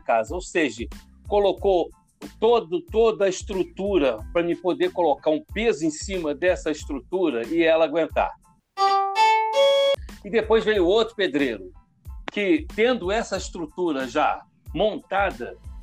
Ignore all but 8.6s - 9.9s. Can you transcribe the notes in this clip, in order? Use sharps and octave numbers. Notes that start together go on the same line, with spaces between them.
G4
A4
C#5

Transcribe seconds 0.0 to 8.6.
casa, ou seja, colocou todo, toda a estrutura para me poder colocar um peso em cima dessa estrutura e ela aguentar.